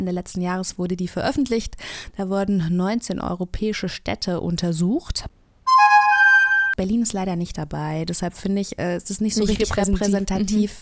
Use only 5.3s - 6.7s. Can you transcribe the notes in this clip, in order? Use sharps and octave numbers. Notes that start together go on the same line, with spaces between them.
C6
G#5
G#5
G#5
G6